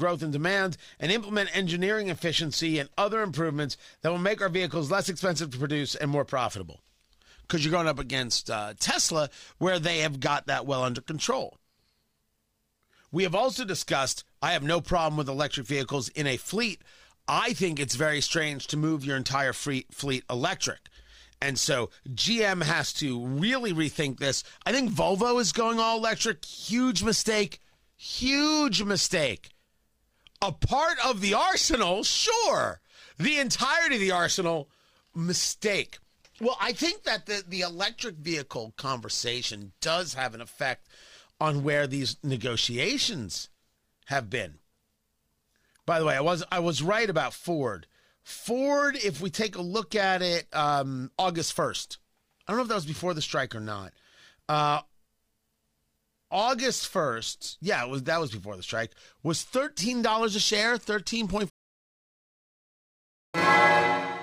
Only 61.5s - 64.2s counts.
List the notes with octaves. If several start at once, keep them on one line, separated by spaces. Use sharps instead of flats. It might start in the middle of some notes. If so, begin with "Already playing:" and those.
F2 A#2 E3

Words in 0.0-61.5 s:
growth and demand, and implement engineering efficiency and other improvements that will make our vehicles less expensive to produce and more profitable. Because you're going up against uh, Tesla, where they have got that well under control. We have also discussed I have no problem with electric vehicles in a fleet. I think it's very strange to move your entire fleet, electric. And so GM has to really rethink this. I think Volvo is going all electric. Huge mistake. Huge mistake. A part of the arsenal, sure. The entirety of the arsenal, mistake. Well, I think that the, the electric vehicle conversation does have an effect on where these negotiations have been. By the way, I was I was right about Ford. Ford, if we take a look at it, um, August first. I don't know if that was before the strike or not. Uh, August first, yeah, it was that was before the strike. Was thirteen dollars a share, thirteen point